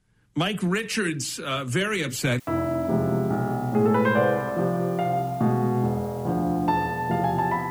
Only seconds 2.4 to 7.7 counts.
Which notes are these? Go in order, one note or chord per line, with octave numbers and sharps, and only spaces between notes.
F1 E4
E2 C3 F3 G#3
B1
A2 G#3 G#4
A4
B4
C5
C2 D5
C3 F3
C2 F5
B2 G#3
E1
D2 D3 F3
E1 A5
E2 C3 F3 F5
G#5
A5
B5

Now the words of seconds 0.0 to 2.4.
Mike Richards, uh, very upset.